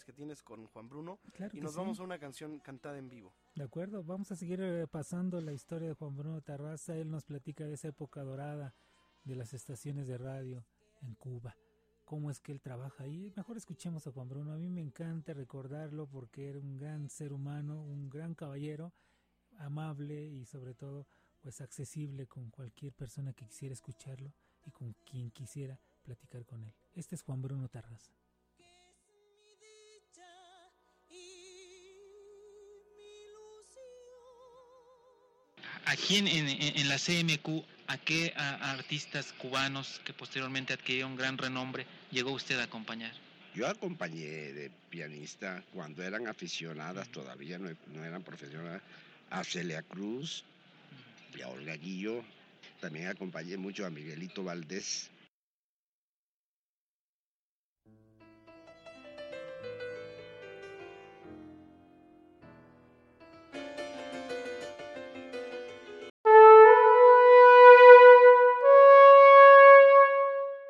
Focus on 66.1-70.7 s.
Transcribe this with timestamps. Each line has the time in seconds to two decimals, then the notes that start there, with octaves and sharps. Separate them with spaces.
66.26 A4
66.65 B4
68.64 C#5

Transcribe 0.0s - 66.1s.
que tienes con Juan Bruno? y nos vamos a una canción cantada en vivo. De acuerdo, vamos a seguir eh, pasando la historia de Juan Bruno Tarraza. Él nos platica de esa época dorada de las estaciones de radio en Cuba cómo es que él trabaja ahí. Mejor escuchemos a Juan Bruno. A mí me encanta recordarlo porque era un gran ser humano, un gran caballero, amable y sobre todo pues accesible con cualquier persona que quisiera escucharlo y con quien quisiera platicar con él. Este es Juan Bruno Tarras. Aquí en, en, la CMQ, ¿a qué artistas cubanos que posteriormente adquirieron gran renombre llegó usted a acompañar? Yo acompañé de pianista cuando eran aficionadas, todavía no, no eran profesionales, a Celia Cruz, y a Olga Guillo. También acompañé mucho a Miguelito Valdés.